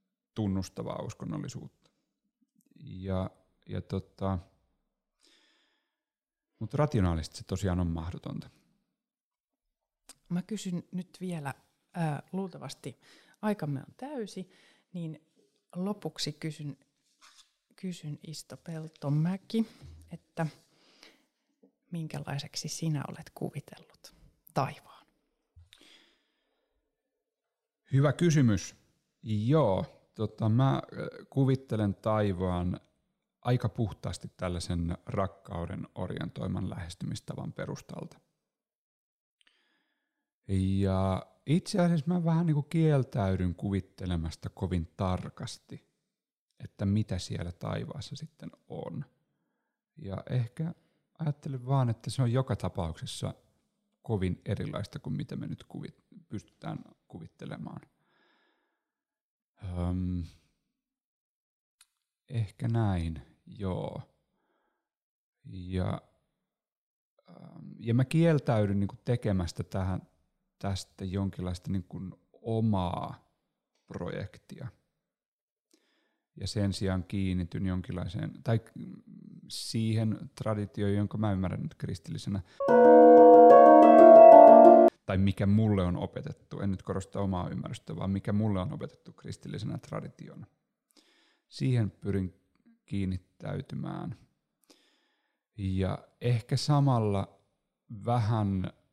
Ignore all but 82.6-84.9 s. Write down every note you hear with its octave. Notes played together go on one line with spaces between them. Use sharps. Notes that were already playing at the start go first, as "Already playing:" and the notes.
Already playing: C#5
A#3 B4
D#4
D#4
A#3
A#3
D#4 C#5
D#4
A#3 E5
F4 E5
A#3
D4
A#3
F4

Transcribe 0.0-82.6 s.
tunnustavaa uskonnollisuutta. Ja, ja tota, mutta rationaalisesti se tosiaan on mahdotonta. Mä kysyn nyt vielä ää, luultavasti aikamme on täysi, niin lopuksi kysyn, kysyn Isto Peltomäki, että minkälaiseksi sinä olet kuvitellut taivaan? Hyvä kysymys. Joo, tota, mä kuvittelen taivaan aika puhtaasti tällaisen rakkauden orientoiman lähestymistavan perustalta. Ja itse asiassa mä vähän niin kuin kieltäydyn kuvittelemasta kovin tarkasti, että mitä siellä taivaassa sitten on. Ja ehkä ajattelen vaan, että se on joka tapauksessa kovin erilaista kuin mitä me nyt kuvit, pystytään kuvittelemaan. Öm, ehkä näin, joo. Ja, ja mä kieltäydyn niin tekemästä tähän tästä jonkinlaista niin kuin omaa projektia. Ja sen sijaan kiinnityn jonkinlaiseen, tai siihen traditioon, jonka mä ymmärrän nyt kristillisenä,